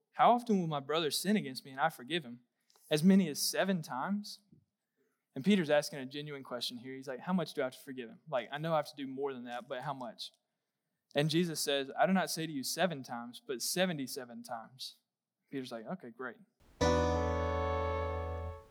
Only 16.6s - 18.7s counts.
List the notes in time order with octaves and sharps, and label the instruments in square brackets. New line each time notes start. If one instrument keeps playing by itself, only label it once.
[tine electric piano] E2 D5 F#5 [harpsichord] B3 D4 B4 [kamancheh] D#4 F#4
[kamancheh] A4 C#5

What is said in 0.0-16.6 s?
how often will my brother sin against me and I forgive him? As many as seven times? And Peter's asking a genuine question here. He's like, How much do I have to forgive him? Like, I know I have to do more than that, but how much? And Jesus says, I do not say to you seven times, but 77 times. Peter's like, Okay, great,